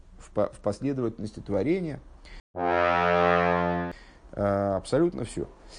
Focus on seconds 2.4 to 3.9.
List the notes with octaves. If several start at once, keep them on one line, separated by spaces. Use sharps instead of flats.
F2